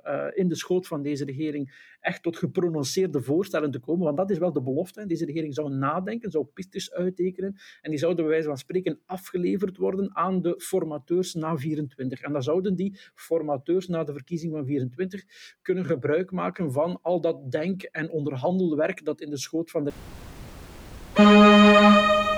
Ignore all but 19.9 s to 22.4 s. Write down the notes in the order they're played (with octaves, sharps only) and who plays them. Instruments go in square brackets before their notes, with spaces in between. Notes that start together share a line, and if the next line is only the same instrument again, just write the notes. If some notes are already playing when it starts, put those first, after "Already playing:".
[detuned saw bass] G#3 [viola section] D#5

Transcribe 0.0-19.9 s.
uh, in de schoot van deze regering echt tot geprononceerde voorstellen te komen. Want dat is wel de belofte. Hè. Deze regering zou nadenken, zou pistes uittekenen. En die zouden bij wijze van spreken afgeleverd worden aan de formateurs na 24. En dan zouden die formateurs na de verkiezing van 24 kunnen gebruik maken van al dat denk- en onderhandelwerk dat in de schoot van de